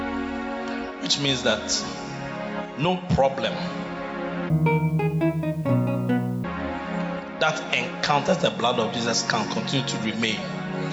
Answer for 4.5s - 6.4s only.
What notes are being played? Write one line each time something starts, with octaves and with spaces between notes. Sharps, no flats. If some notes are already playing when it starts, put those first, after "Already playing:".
Already playing: E2 D#3
A#4
G#4
E4
D#4
B1 B2 C#4
C#4
B3